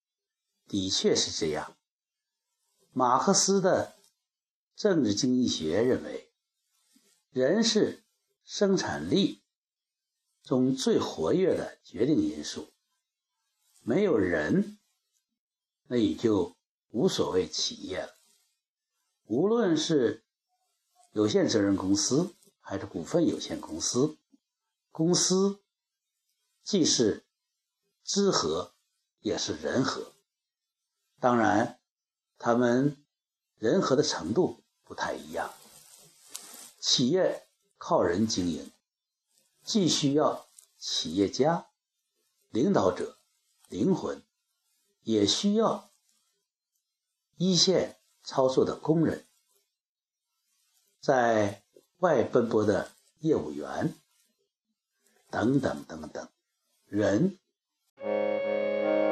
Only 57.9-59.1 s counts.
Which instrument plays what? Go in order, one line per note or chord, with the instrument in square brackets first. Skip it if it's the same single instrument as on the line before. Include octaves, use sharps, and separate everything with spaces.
[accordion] G#2 [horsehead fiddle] C#5
[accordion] G#2
D#3